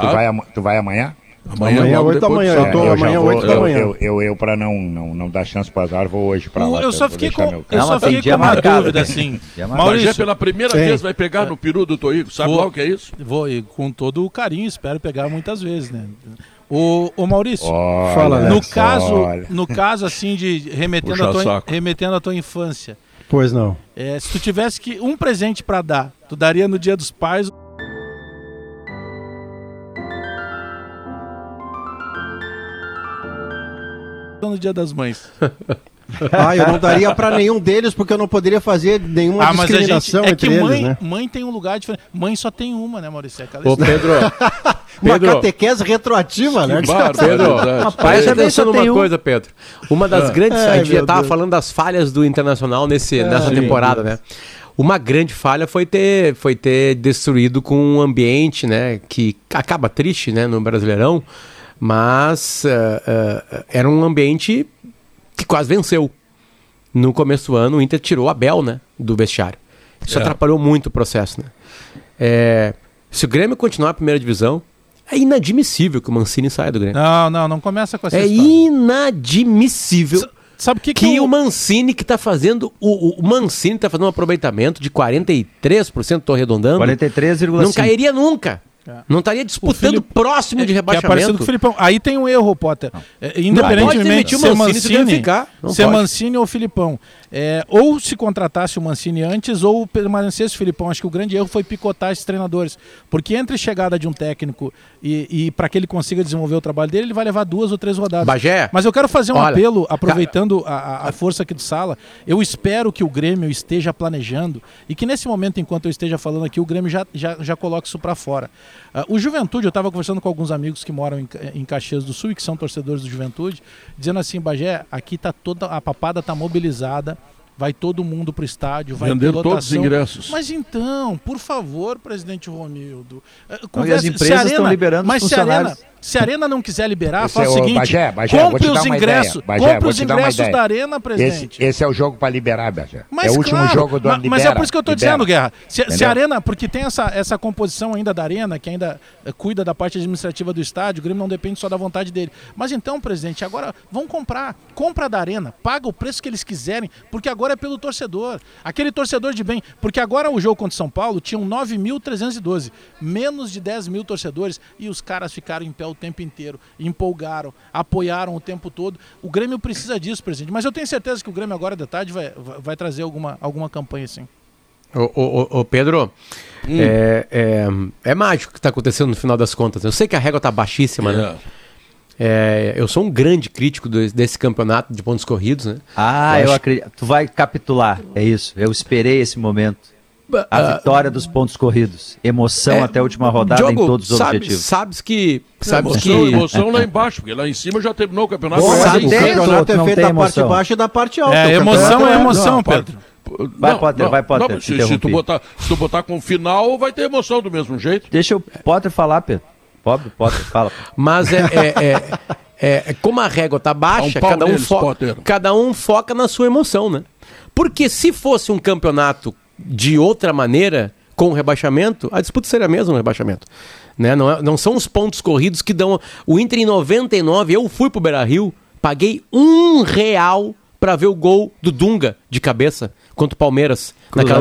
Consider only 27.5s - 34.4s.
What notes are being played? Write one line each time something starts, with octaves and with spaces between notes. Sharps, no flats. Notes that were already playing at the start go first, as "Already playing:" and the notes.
Already playing: E2 B2 G3 D4
D2 C3 E3 A3 A6
G2 D3 G3 B3 B6
F2 C3 G3 C4 F4 B6
A6
G6
F6
E6
E2 C3 G3 C4 F4
C6
D6
E6
F6
F2 C3 F3 A3 G6
A6
G6
F6
E6
D6
E6
E2 D3 F3 A3 D4 F6
G6
G6